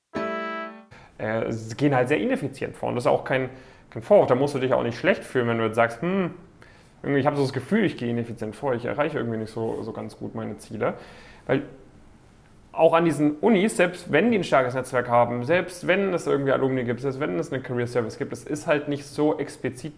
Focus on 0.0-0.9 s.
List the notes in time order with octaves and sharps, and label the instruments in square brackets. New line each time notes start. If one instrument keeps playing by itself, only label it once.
[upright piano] G3 A3 [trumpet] E4